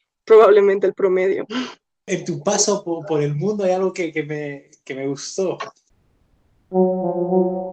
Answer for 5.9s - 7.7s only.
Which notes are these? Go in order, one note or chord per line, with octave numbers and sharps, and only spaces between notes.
F#3
F3
F#3